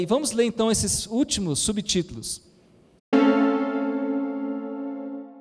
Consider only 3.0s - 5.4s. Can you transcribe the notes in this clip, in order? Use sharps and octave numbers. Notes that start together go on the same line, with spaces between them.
A3 C4 C#4 A4 F5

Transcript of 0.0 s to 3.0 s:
E vamos ler então esses últimos subtítulos.